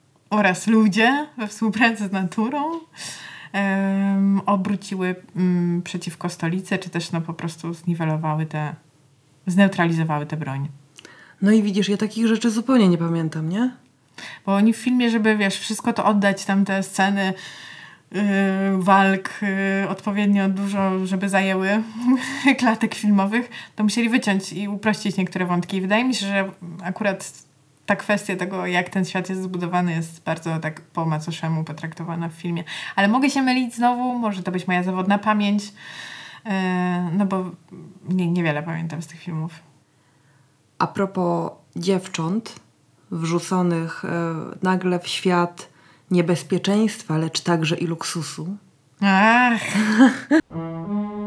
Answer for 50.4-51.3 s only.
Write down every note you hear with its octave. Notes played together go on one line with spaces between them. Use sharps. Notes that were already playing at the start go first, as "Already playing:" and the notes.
E3
G#3